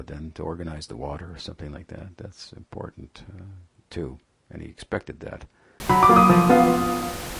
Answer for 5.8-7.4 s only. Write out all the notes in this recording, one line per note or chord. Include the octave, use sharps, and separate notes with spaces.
F#3 B5
D6
A#3 F4
D#6
F3
B3 F4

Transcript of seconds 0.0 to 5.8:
But then to organize the water or something like that, that's important uh, too. And he expected that